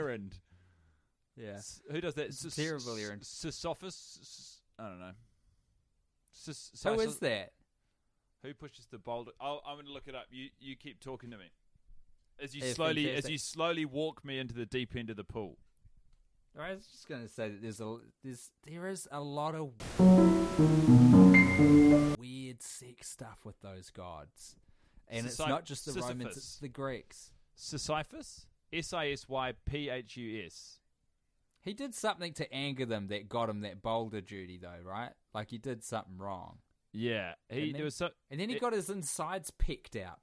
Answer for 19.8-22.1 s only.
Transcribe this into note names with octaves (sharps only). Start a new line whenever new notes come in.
F#3
E4
D#3
B2
F#2
C7
D3
D5